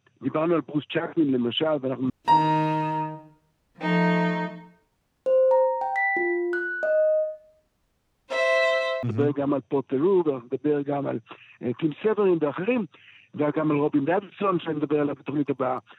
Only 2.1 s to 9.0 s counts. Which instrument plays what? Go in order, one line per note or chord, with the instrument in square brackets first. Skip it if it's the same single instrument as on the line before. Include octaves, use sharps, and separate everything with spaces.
[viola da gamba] D#3 [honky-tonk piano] A#5
[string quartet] F3 A3 D#4
[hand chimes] C5
A#5
G5
B6
F4
F#6
D#5
[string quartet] C5 E5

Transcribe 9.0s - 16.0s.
נדבר גם על פוטרו, ואנחנו נדבר גם על uh, טים סברין ואחרים, וגם על רובין דאבידסון, שאני מדבר עליו בתוכנית הבאה.